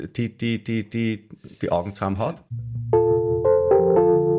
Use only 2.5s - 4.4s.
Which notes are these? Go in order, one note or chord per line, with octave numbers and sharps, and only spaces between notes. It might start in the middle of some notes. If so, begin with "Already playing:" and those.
Already playing: A#2
C2
A#2
E2 F4 A4
C3
E2
F2 A4 C5
F2
G4 A#4
F3
D3 F4 A4
D3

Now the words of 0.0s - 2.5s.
die, die, die, die, die Augen zusammenhaut?